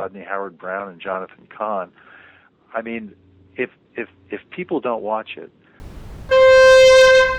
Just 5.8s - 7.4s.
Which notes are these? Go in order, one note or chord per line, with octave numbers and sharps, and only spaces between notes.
C5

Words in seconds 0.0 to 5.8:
Rodney Howard Browne and Jonathan Cahn. I mean, if if if people don't watch it